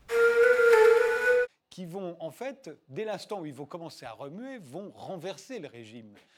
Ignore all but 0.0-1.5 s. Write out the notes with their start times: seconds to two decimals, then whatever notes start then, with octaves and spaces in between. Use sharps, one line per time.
0.10 A#4
0.43 B4
0.54 A#4
0.73 A4
0.85 A#4
0.97 B4